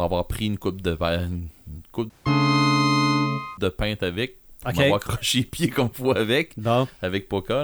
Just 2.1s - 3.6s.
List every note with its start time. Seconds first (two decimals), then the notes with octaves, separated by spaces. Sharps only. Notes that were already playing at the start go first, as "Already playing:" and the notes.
2.26 C#3 A3 D4 C6 D#6